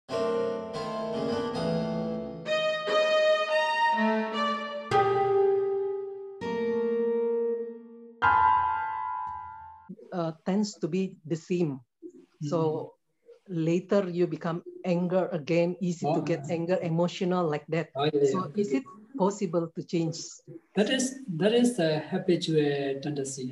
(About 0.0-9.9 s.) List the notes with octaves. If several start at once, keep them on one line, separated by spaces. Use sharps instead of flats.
F#3 A3 C4 D4 A#4 D5
D#3 A3 E4 F4
A#2 C#3 G#3
A#3 B3 D4
C#2 A2 E3 F5 D#6
D#5
D#5
A#5
A3
D5
G4 G#4
A3 A#3 A#4
G#5 A5 B5 C6 F6 G6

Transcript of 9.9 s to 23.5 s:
uh, tends to be the same. Mm. So later you become anger again, easy oh. to get anger, emotional like that. Oh, yeah, so yeah. is it possible to change? That is that is the habitual tendency.